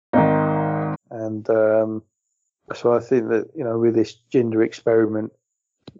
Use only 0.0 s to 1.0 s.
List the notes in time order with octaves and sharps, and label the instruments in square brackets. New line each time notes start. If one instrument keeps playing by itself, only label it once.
[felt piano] G#1 G#2 D#3 D#4